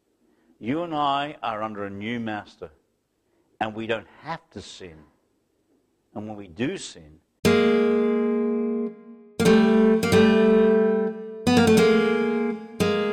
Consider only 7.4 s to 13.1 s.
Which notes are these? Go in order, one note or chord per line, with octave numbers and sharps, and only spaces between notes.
G#3 A#3
A#3
G3 A3
A#3
G3 A3
B3
A#3
A3
G#3 A#3
G#3 A#3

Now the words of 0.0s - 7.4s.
You and I are under a new master, and we don't have to sin. And when we do sin,